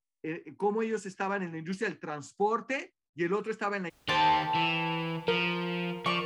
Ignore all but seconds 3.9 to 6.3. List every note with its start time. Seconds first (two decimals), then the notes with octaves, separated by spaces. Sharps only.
4.08 D#3 G4 C5 G5 A5
4.55 E3
5.28 F3 A#4
6.06 F3 D5 C#6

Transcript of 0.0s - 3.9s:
eh, cómo ellos estaban en la industria del transporte y el otro estaba en la